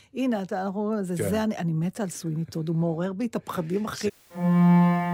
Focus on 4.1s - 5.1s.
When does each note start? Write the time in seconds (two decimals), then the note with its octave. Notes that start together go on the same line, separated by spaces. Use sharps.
4.33 F3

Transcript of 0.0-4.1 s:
הנה, אתה- אנחנו רואים, זה כן. זה, אני- אני מתה על סוויני טוד, הוא מעורר בי את הפחדים הכי...